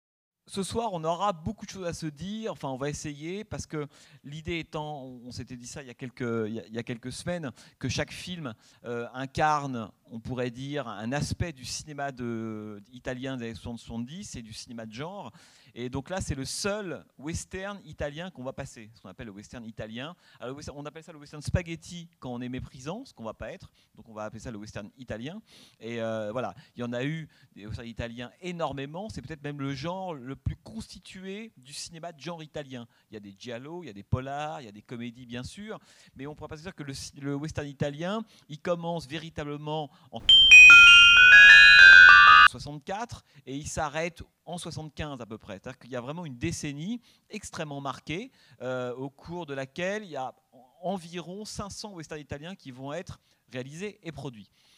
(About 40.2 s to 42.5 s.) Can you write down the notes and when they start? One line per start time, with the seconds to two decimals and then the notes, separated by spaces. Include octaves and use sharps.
40.29 G7
40.51 D#7
40.70 F6
40.87 F7
41.17 F#6
41.32 G#6
41.49 A6
41.79 G6
41.93 F#6
42.09 D6
42.27 D#6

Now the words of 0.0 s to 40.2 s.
Ce soir, on aura beaucoup de choses à se dire. Enfin, on va essayer parce que l'idée étant, on s'était dit ça il y a quelques, il y a quelques semaines, que chaque film euh, incarne on pourrait dire, un aspect du cinéma italien des années 70 et du cinéma de genre. Et donc là, c'est le seul western italien qu'on va passer, ce qu'on appelle le western italien. Alors, on appelle ça le western spaghetti quand on est méprisant, ce qu'on va pas être. Donc on va appeler ça le western italien. Et euh, voilà, il y en a eu des westerns italiens énormément. C'est peut-être même le genre le plus constitué du cinéma de genre italien. Il y a des giallo, il y a des polars, il y a des comédies bien sûr. Mais on pourrait pas se dire que le, le western italien, il commence véritablement en